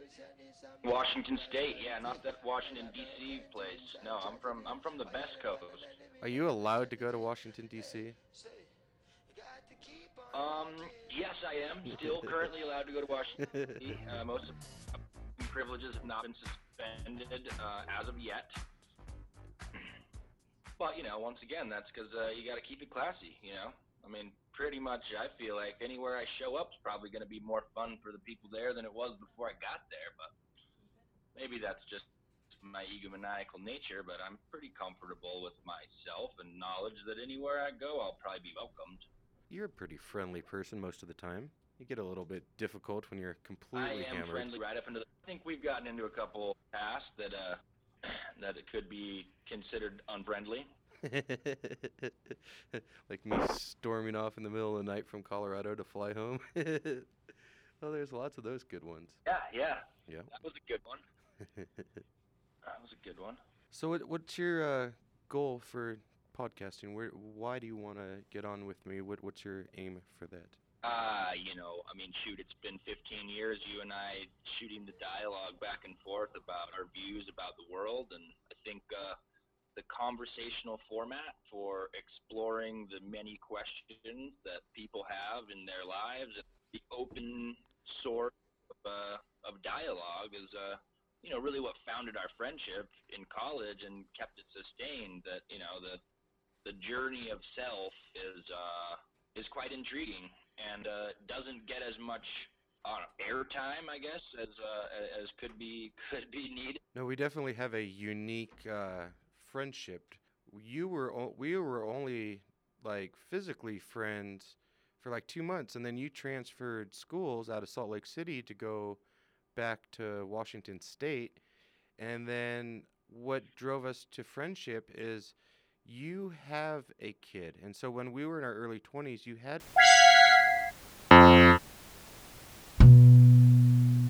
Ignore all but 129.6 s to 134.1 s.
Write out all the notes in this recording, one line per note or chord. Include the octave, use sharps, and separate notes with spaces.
F5 F#5 G#6 B6 C7
F2
B2